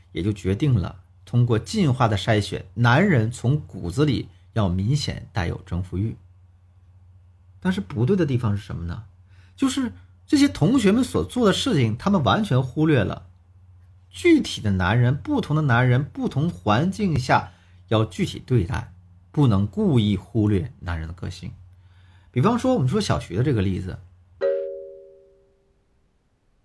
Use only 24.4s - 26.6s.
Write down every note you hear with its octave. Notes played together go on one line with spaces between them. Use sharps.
G4 A#4 C#5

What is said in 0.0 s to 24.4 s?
也就决定了通过进化的筛选，男人从骨子里要明显带有征服欲。但是不对的地方是什么呢？就是这些同学们所做的事情，他们完全忽略了具体的男人，不同的男人，不同环境下要具体对待，不能故意忽略男人的个性。比方说，我们说小徐的这个例子，